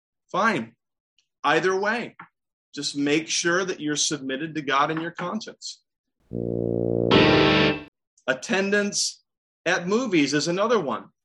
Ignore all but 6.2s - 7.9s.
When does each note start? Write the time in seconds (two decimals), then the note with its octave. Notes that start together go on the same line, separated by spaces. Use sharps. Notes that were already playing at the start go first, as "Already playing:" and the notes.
6.33 A#1
7.12 D2 G2 G3 A3 D#4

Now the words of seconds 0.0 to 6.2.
Fine. Either way, just make sure that you're submitted to God in your conscience.